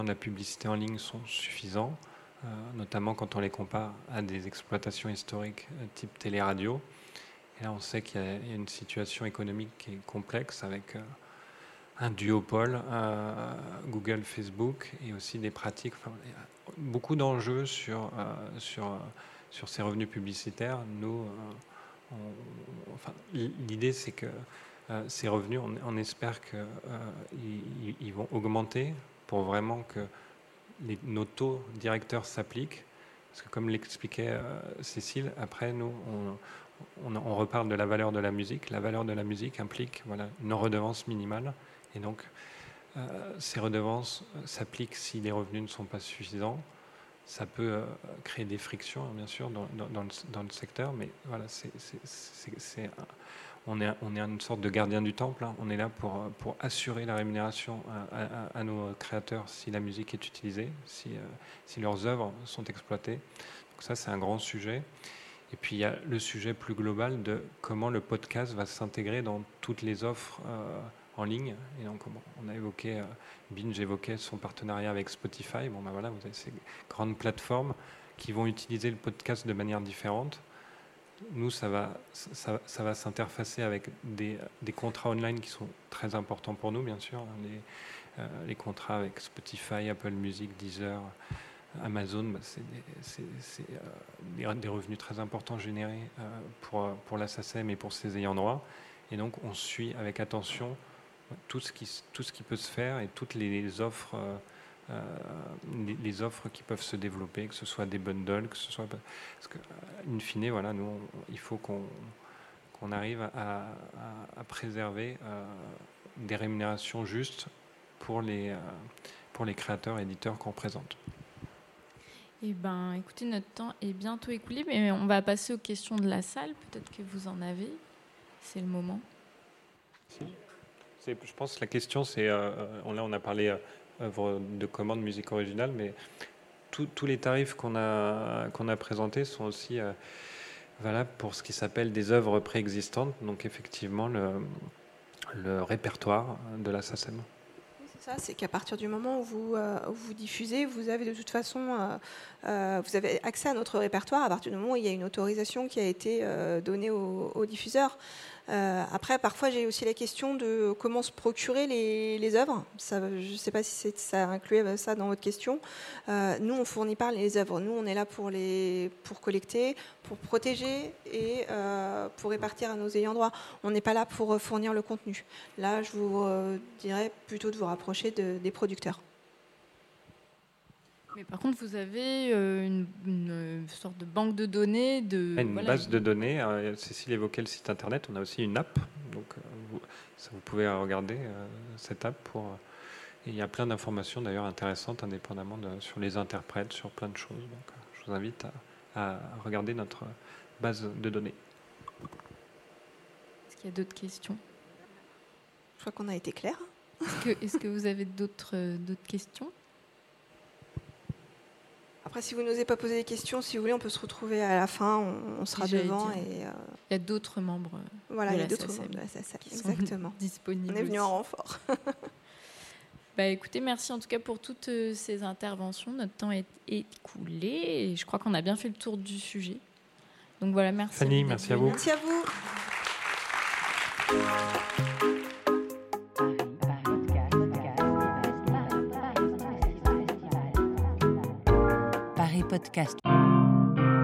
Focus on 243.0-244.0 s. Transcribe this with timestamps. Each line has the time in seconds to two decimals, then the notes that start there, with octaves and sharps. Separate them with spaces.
243.05 C2 C3 D#3 F4
243.77 C3 D#3 C4